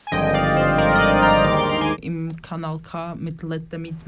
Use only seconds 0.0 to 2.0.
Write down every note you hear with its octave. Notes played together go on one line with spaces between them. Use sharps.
G#5
G#1 G2 D3 F3 D#5 G5
D5 F5
C5
A#4 D5
D#5
D5 F5
G5 A#5
D#2 D#3 G#3 D6
C6
A#5
G#5 C6